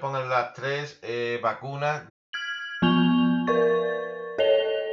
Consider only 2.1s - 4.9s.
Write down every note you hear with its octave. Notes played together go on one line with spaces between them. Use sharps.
F6 G#6 F#7
F3 B3 C#6 G6 F7 G7
A#4 B4 D5 C#6 A6
A4 C#5 D#5 F7 G7